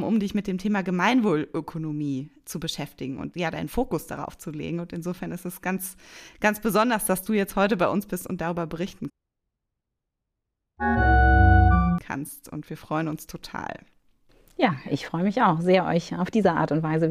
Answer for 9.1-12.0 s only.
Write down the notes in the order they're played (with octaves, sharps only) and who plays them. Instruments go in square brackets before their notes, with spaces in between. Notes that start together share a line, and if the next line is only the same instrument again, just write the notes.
[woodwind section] D#2 G#5 [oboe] F#4
[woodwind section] C2 [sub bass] A2 [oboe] F#5
[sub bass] F#2
[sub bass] F3 [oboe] D6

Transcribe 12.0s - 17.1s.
kannst. Und wir freuen uns total. Ja, ich freue mich auch sehr, euch auf diese Art und Weise